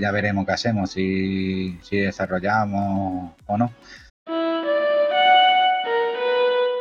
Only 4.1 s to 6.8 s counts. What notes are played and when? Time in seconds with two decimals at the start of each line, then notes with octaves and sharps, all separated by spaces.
4.29 E4
4.66 D5
5.14 F#5
5.86 A#4
6.18 B4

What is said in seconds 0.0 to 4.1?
ya veremos qué hacemos, si, si desarrollamos o no.